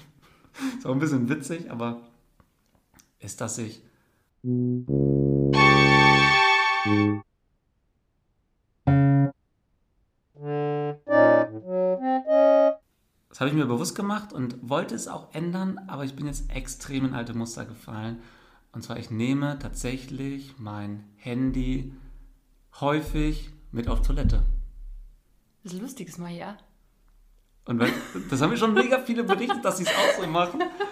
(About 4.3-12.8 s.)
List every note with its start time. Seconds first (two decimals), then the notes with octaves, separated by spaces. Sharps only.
4.44 B2
4.89 C#2
5.53 G4 A5 C#6
6.85 G#2
8.87 C#3
10.37 D3
11.09 A#2 C#4 D#4 D5
11.44 A2
11.62 F#3
11.99 C4
12.27 C#4 D#5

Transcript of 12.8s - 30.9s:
das habe ich mir bewusst gemacht und wollte es auch ändern, aber ich bin jetzt extrem in alte Muster gefallen. Und zwar, ich nehme tatsächlich mein Handy häufig mit auf Toilette. Das ist lustiges mal, ja. Und wenn, das haben mir schon mega viele berichtet, dass sie es auch so machen.